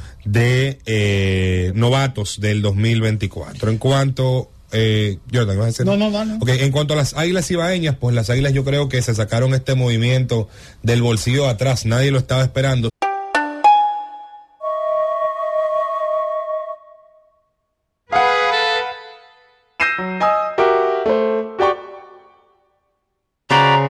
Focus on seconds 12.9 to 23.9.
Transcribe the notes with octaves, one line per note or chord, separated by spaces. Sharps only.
G4
D4
G#5
D#5 E5 C#6
G#4 B4 F5 F#5
A4
E6 G6 A#6 C7 D#7 E7
F#3
D#5 G#5 D#6 E6
F#4 G4 A#4 E5 D6
A3 C5
F#4 G4 D5 G5 C#6
C#3 F#4 C5 D5 A#5 B5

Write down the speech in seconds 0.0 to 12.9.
de eh, novatos del 2024. En cuanto eh, Jordan, ¿vas a decir? No, no, no, no. Okay, en cuanto a las águilas ibaeñas, pues las águilas yo creo que se sacaron este movimiento del bolsillo atrás, nadie lo estaba esperando.